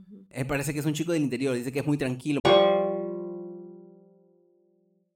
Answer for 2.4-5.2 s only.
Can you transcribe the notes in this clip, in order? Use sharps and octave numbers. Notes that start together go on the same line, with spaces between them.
F3 G3 C#6